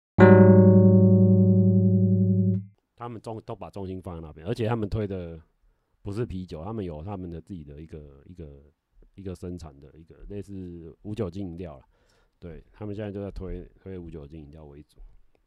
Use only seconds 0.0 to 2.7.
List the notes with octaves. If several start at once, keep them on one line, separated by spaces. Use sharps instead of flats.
G#2 F#3 G3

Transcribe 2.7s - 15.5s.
他们中都把重心放在那边，而且他们推的不是啤酒，他们有他们的自己的一个一个一个生产的一个类似无酒精饮料了，对，他们现在就在推推无酒精饮料为主，